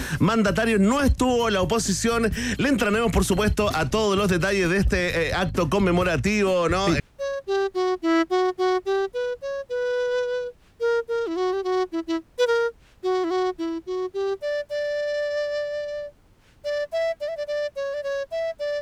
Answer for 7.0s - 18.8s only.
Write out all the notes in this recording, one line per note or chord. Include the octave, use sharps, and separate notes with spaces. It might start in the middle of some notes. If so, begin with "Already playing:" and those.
C#5
G4
F#4
E4
F#4
F#4
G4
B4
C#5
B4
A#4
A#4
E4
F#4
G4
F#4
E4
E4
B4
A#4
F#4
E4
F#4
E4
F#4
G4
D5
D5
D5
E5
D5
E5
D5
D5
C#5
D5
C#5
E5
D5